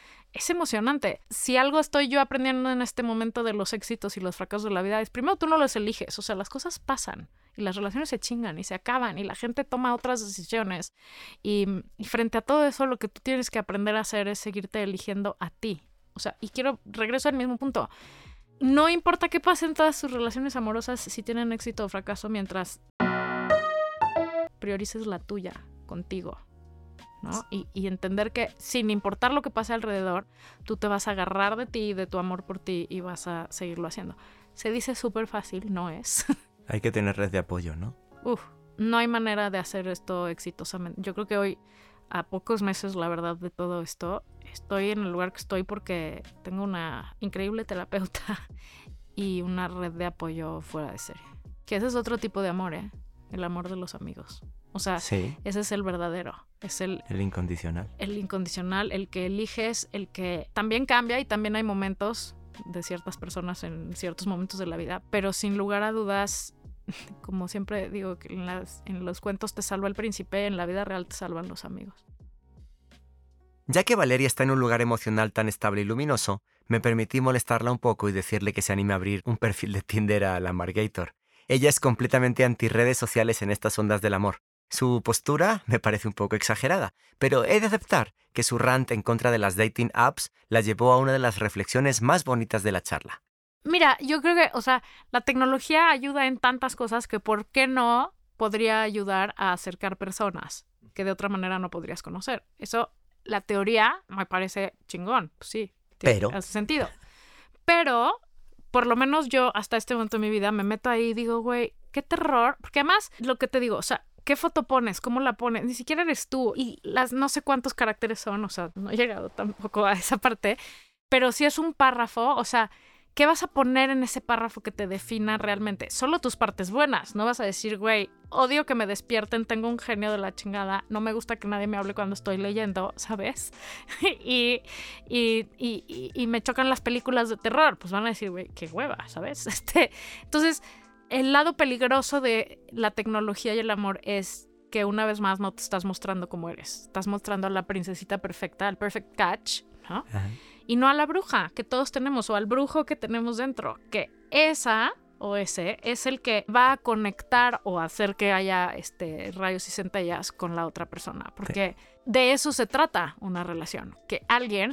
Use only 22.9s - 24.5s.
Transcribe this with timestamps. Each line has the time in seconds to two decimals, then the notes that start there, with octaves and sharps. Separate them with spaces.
23.00 B1
23.50 D#5
24.01 A5
24.16 E4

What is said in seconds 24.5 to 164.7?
priorices la tuya contigo. ¿No? Y, y, entender que sin importar lo que pase alrededor, tú te vas a agarrar de ti, de tu amor por ti y vas a seguirlo haciendo. Se dice súper fácil, no es. Hay que tener red de apoyo, ¿no? Uf, no hay manera de hacer esto exitosamente. Yo creo que hoy, a pocos meses, la verdad, de todo esto, estoy en el lugar que estoy porque tengo una increíble terapeuta y una red de apoyo fuera de serie. Que ese es otro tipo de amor, ¿eh? El amor de los amigos. O sea, ese es el verdadero. Es el, el incondicional. El incondicional, el que eliges, el que también cambia y también hay momentos de ciertas personas en ciertos momentos de la vida, pero sin lugar a dudas como siempre digo, que en, los cuentos te salva el príncipe, en la vida real te salvan los amigos. Ya que Valeria está en un lugar emocional tan estable y luminoso, me permití molestarla un poco y decirle que se anime a abrir un perfil de Tinder a la Margator. Ella es completamente anti redes sociales en estas ondas del amor. Su postura me parece un poco exagerada, pero he de aceptar que su rant en contra de las dating apps la llevó a una de las reflexiones más bonitas de la charla. Mira, yo creo que, o sea, la tecnología ayuda en tantas cosas que ¿por qué no podría ayudar a acercar personas que de otra manera no podrías conocer? Eso, la teoría me parece chingón, pues sí, pero hace sentido. Pero, por lo menos yo hasta este momento de mi vida me meto ahí y digo, güey, qué terror, porque además lo que te digo, o sea, ¿qué foto pones? ¿Cómo la pones? Ni siquiera eres tú y las no sé cuántos caracteres son, o sea, no he llegado tampoco a esa parte, pero si es un párrafo, o sea, ¿qué vas a poner en ese párrafo que te defina realmente? Solo tus partes buenas. No vas a decir, güey, odio que me despierten, tengo un genio de la chingada, no me gusta que nadie me hable cuando estoy leyendo, ¿sabes? y, y, me chocan las películas de terror. Pues van a decir, güey, qué hueva, ¿sabes? Este, entonces, el lado peligroso de la tecnología y el amor es que una vez más no te estás mostrando como eres. Estás mostrando a la princesita perfecta, al perfect catch, ¿no? y no a la bruja que todos tenemos o al brujo que tenemos dentro, que esa o ese es el que va a conectar o hacer que haya este, rayos y centellas con la otra persona, porque de eso se trata una relación, que alguien